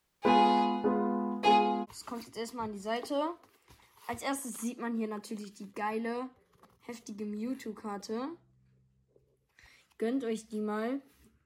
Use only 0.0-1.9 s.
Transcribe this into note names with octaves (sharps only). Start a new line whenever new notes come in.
G#3 B3 F4 G#4 B4
G#3 B3 F4 B4
G#3 B3 F4 G#4 B4